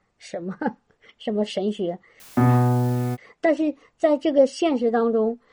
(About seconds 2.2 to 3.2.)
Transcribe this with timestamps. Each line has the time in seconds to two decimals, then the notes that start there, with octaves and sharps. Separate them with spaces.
2.37 B2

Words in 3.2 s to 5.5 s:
但是在这个现实当中，